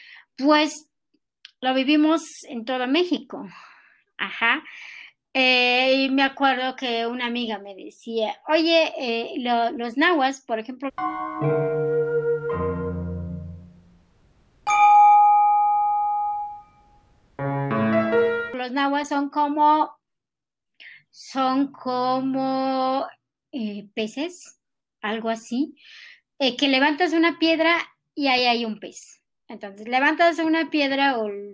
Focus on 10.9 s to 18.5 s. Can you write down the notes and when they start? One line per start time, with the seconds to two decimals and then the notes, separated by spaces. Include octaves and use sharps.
10.98 D#4 F#5 C6 C#6
11.41 D3 A#4 E5 G5
12.49 F2 D#5 C6
14.67 G#5 D#6 D7
17.39 C#3
17.71 A2
17.93 E5
18.12 A#4